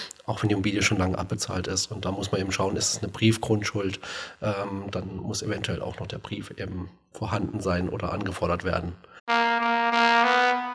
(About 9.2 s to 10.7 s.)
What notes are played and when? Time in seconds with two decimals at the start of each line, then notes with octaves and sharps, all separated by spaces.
9.28 A#3
9.60 A#3
9.92 A#3
10.23 B3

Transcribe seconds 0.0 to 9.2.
auch wenn die Immobilie schon lange abbezahlt ist. Und da muss man eben schauen, ist es eine Briefgrundschuld, ähm, dann muss eventuell auch noch der Brief eben vorhanden sein oder angefordert werden,